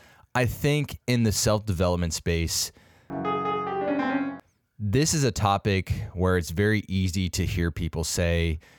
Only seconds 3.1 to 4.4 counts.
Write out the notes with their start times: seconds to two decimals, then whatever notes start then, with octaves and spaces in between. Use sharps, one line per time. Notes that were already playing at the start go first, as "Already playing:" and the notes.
Already playing: F#2 C#3 E3
3.25 G#4
3.45 G#4
3.67 G4
3.81 D4
3.88 C#4
3.99 C4
4.10 C#4